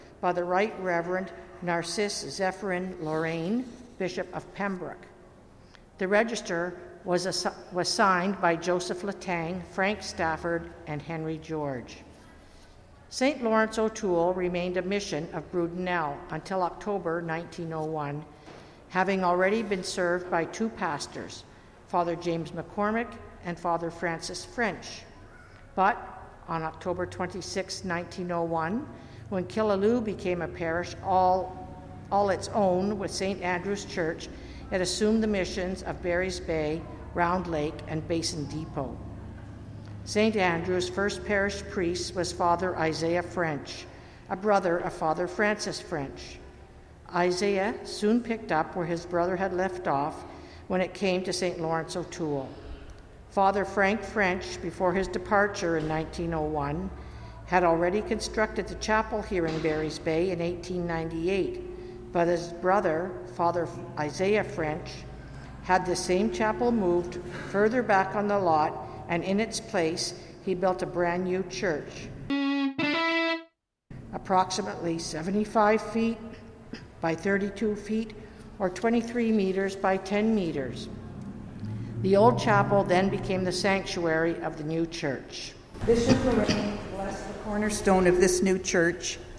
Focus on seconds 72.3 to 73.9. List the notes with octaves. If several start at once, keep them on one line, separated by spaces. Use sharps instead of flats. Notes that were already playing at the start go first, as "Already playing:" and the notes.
Already playing: C#4
E4
D4
E4